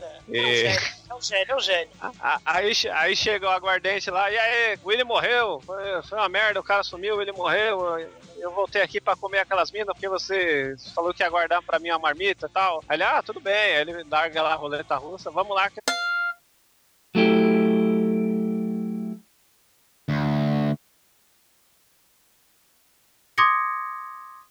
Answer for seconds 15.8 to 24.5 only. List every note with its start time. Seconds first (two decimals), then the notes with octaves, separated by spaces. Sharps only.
15.88 F5
17.15 F#3 A3 E4 G4
20.09 D2
23.38 C6 D6 D#6 G#6 A#6 C#7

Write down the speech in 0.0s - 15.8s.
É um E- gênio, é um gênio, é um gênio. A- aí, aí chega o aguardente lá, e aí, o Willy morreu, foi, foi uma merda, o cara sumiu, ele morreu, eu voltei aqui pra comer aquelas minas porque você falou que ia guardar pra mim uma marmita e tal. Aí ele, ah, tudo bem, aí ele larga lá a roleta russa, vamos lá que